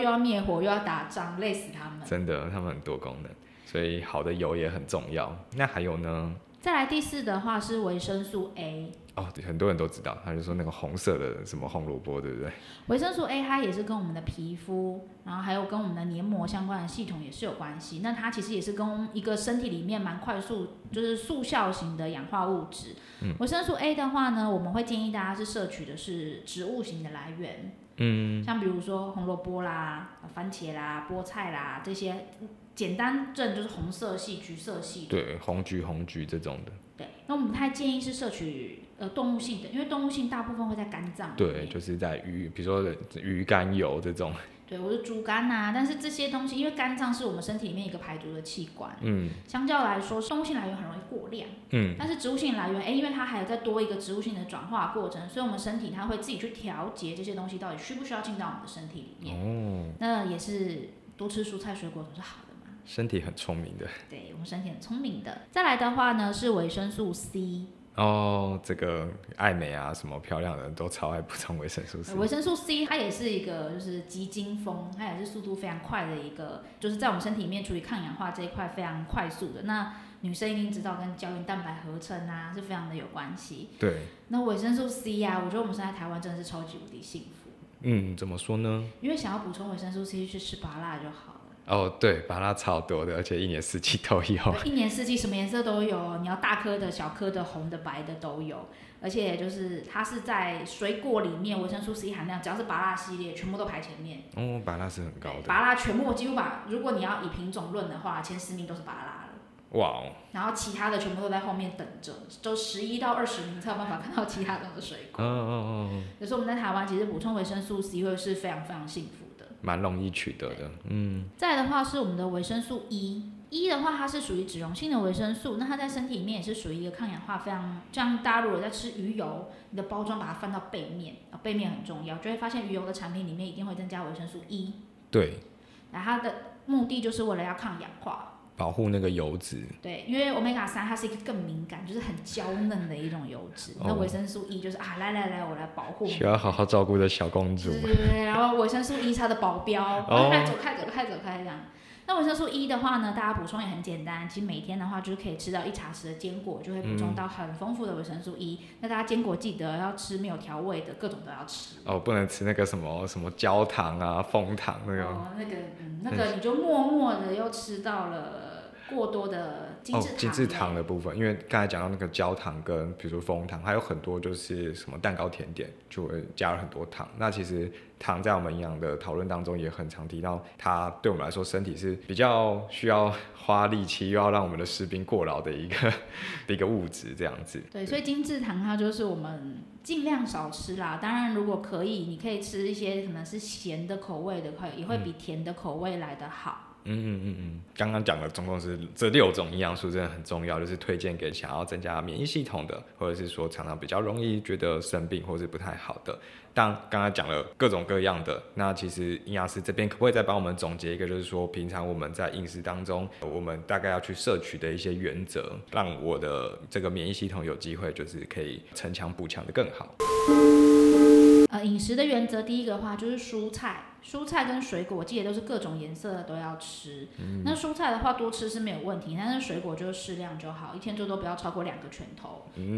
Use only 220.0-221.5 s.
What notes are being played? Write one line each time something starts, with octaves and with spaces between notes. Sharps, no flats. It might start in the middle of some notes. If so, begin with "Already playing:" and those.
Already playing: A4 C6
D4 A4
D4 A4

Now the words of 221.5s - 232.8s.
呃，饮食的原则第一个的话就是蔬菜，蔬菜跟水果，我记得都是各种颜色的都要吃。嗯。那蔬菜的话多吃是没有问题，但是水果就适量就好，一天最多不要超过两个拳头，嗯。